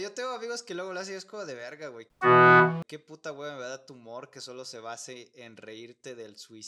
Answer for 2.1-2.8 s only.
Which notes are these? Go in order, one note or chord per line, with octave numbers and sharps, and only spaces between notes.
B2 E3 B3 F#4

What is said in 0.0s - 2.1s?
Yo tengo amigos que luego lo hacen y es como de verga, güey.